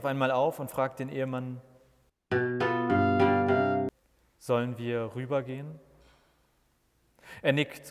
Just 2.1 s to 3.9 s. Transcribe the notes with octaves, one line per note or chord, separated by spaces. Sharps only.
B2
B3 F4 A4
G2 F5
D3 G3
C3 F5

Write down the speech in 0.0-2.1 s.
einmal auf und fragt den Ehemann,